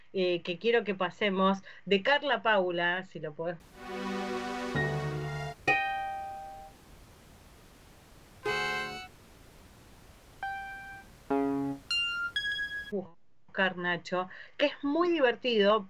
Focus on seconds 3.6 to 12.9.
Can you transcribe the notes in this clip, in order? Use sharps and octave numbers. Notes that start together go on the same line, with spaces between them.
G3 B3 F#4
D2 D#3 F#4 A#6
F5
D#5 G5
D2 G#4 C5 F#5 E6
G5
C#3
F6
G#6
G#6